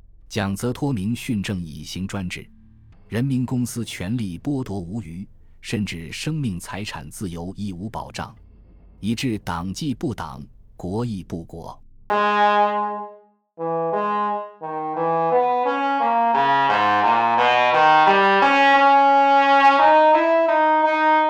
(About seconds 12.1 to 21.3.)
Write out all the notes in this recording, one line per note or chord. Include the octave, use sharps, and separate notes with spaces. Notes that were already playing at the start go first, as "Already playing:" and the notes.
Already playing: G#3
E3
G#3
D#3
E3
B3
C#4
A#3
C#3
G#2
A#2
B2
D#3
G3
C#4
C#4
D#4
E4
D#4
D#4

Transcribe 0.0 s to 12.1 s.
蒋则托明训政以行专制。人民公司权力剥夺无余，甚至生命财产自由亦无保障，以致党纪不党，国亦不国。